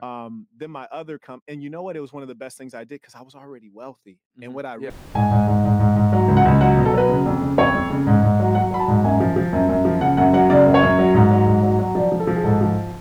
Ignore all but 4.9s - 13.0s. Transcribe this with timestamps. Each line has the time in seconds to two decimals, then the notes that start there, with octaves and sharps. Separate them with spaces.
5.15 G#2 G#5
5.31 G#2
5.47 G#2
5.64 G#2
5.79 G#2
5.96 G#2
6.12 F#3
6.28 C#2
6.37 F#5
6.45 C#2
6.61 F#3 F#5
6.77 B2
6.85 A4
6.94 F#3 B4
7.09 C#3
7.26 F2
7.41 C#3
7.58 F2 C#5
7.75 F2
7.90 C#3
8.07 G#2
8.23 G#2
8.40 F#3
8.55 F#3 F#5
8.71 F#3 B5
8.79 A5
8.88 G#2
9.04 F#2 G#5
9.20 F3
9.36 F3
9.53 F#2
9.69 F#2
9.85 F3
10.01 C#3 F#5
10.17 F#2 F#5
10.33 F#3 F#5
10.50 C#3 D5
10.66 F#2
10.74 C#5
10.83 F#2
10.99 F#3
11.15 G#2
11.31 F#3
11.46 G#2
11.63 F#3
11.79 F#3
11.95 F3 D5
12.12 F3
12.20 A4
12.27 F3
12.36 G#4
12.44 G#2 A4
12.61 F3